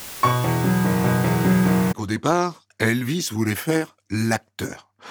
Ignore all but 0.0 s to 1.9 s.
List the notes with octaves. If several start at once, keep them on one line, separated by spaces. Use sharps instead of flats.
B2 C#6
E2
F#3
F#1
B2
E2
F#3
F#1